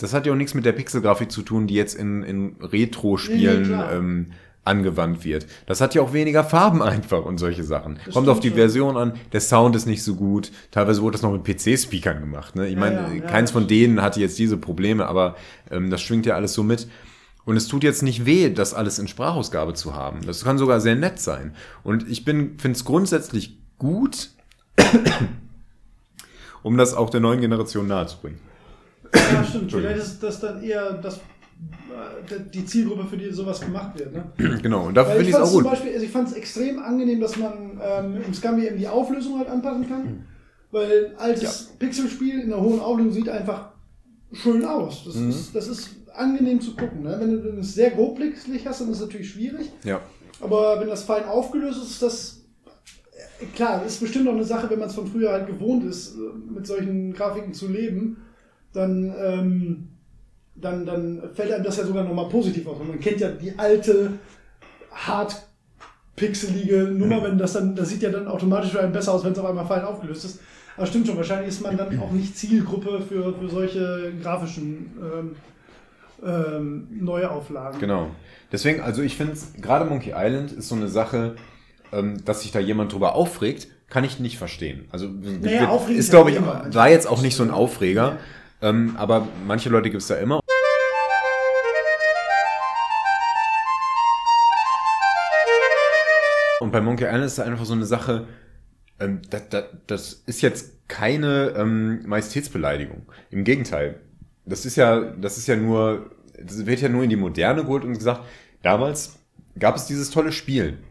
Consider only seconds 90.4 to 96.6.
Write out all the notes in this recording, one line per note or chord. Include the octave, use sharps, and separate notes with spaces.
C5
D5
C5
A5
G5
C5
C5
A#4
D#5
D#5
D#5
F5
G5
A5
C6
A#5
A5
G5
A#5
A5
C6
C6
A#5
A#5
G5
A5
C6
A5
G5
F5
D#5
A#4
C5
D#5
D5
D#5
D#5
D5